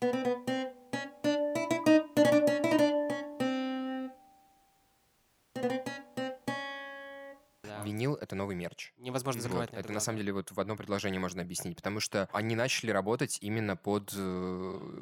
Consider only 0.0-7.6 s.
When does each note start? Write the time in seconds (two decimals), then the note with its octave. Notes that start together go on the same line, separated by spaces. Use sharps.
0.02 B3
0.13 C4
0.25 B3
0.47 C4
0.93 C#4
1.24 D4
1.55 E4
1.71 E4
1.86 D#4
2.17 D4
2.25 C#4
2.32 D4
2.47 C#4
2.64 E4
2.71 D#4
2.79 D4
3.10 C#4
3.40 C4
5.56 C4
5.63 B3
5.70 C4
5.86 C#4
6.17 C4
6.48 C#4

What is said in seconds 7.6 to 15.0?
да, да. Винил— это новый мерч. Невозможно Вот, закрывать Это на самом деле вот в одном предложении можно объяснить, потому что они начали работать именно под э,